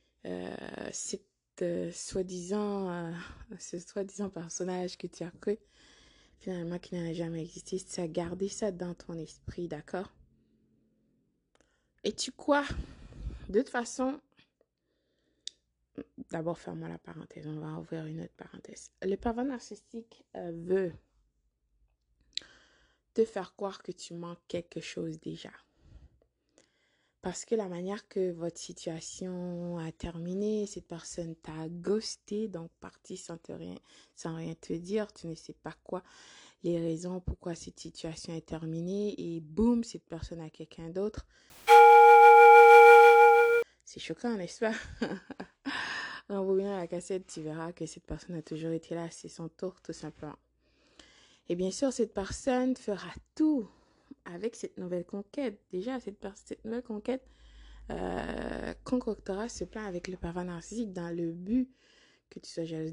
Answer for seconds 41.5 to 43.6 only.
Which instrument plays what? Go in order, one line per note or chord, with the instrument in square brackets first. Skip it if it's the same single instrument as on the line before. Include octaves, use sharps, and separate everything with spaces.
[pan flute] A#4 [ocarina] G#5